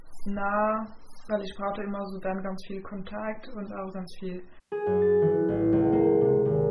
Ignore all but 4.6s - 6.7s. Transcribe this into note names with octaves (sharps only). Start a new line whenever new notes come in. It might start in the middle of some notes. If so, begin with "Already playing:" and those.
G#4
F#2
A6
E3
A1
C#2
A#3
C3
G#1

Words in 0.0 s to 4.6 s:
nah, weil ich brauchte immer so dann ganz viel Kontakt und auch ganz viel